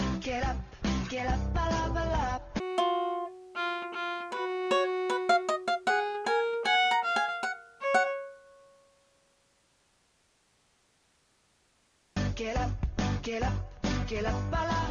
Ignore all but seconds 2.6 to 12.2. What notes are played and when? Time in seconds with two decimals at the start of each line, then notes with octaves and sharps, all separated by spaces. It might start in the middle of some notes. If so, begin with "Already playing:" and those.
Already playing: F#4
2.78 F4
3.55 F4
3.94 F4
4.32 F#4 B4
4.71 C#5
5.10 B4
5.29 F5
5.49 D#5
5.68 F5
5.87 G#4 F#5
6.26 A#4 G#5
6.65 F#5 G#5
6.91 A#5
7.04 F5
7.16 G#5
7.43 F#5
7.81 C#5
7.94 F#5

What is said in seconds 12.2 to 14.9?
get up, get up, get up, bala.